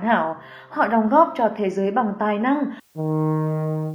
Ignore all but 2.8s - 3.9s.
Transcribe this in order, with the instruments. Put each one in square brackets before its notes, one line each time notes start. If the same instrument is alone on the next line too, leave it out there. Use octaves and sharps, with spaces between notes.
[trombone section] D#3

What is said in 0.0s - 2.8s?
hảo. Họ đóng góp cho thế giới bằng tài năng,